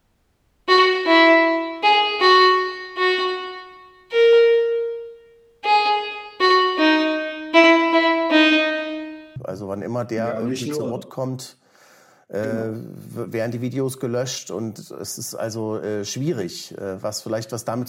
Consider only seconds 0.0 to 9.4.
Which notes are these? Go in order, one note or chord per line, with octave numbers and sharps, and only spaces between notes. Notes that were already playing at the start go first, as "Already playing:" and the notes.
F#4
E4
G#4
F#4
F#4
A#4
G#4
F#4
D#4
E4
E4
D#4